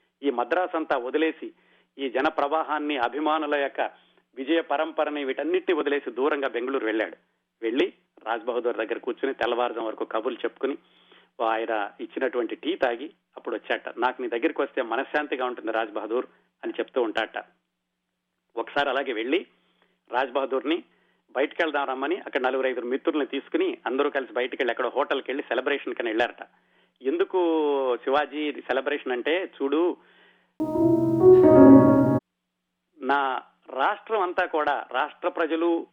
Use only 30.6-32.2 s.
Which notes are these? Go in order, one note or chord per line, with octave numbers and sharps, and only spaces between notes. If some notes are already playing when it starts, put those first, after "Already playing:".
Already playing: D#4
E4
F#4
D#4
C#4
C#4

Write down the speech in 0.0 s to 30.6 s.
ఈ మద్రాస్ అంతా వదిలేసి ఈ జన ప్రవాహాన్ని అభిమానుల యొక్క విజయ పరంపరని వీటన్నిటిని వదిలేసి దూరంగా బెంగళూరు వెళ్ళాడు. వెళ్ళి రాజ్ బహదూర్ దగ్గర కూర్చుని తెల్లవారుజాం వరకు కబుర్లు చెప్పుకుని ఆయన ఇచ్చినటువంటి టీ తాగి అప్పుడు వచ్చాట. నాకు నీ దగ్గరికి వస్తే మనశ్శాంతిగా ఉంటుంది రాజ్ బహదూర్ అని చెప్తూ ఉంటాట. ఒకసారి అలాగే వెళ్ళి రాజ్ బహదూర్ని బయటకు వెళ్దాం రమ్మని అక్కడ నలుగురు ఐదుగురు మిత్రుల్ని తీసుకుని అందరూ కలిసి బయటకు వెళ్ళి అక్కడ హోటల్కి వెళ్ళి సెలబ్రేషన్ కని వెళ్ళారట. ఎందుకు శివాజీ సెలబ్రేషన్ అంటే చూడు